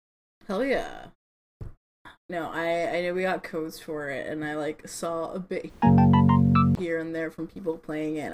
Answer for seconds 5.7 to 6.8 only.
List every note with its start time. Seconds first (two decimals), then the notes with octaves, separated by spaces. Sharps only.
5.82 F#2 C#3 F#3 A#3 G#5 A#5
5.98 G5 A5
6.13 A5 B5
6.29 A#5 C6
6.55 D6 E6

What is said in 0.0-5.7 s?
Hell yeah. No, I I know we got codes for it, and I like saw a bit